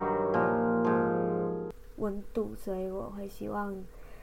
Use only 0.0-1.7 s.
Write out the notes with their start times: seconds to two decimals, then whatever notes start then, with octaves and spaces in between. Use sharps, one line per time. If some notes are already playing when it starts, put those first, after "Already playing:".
Already playing: G2 D#3 F#3
0.34 A#2 F3
0.85 G#2 F3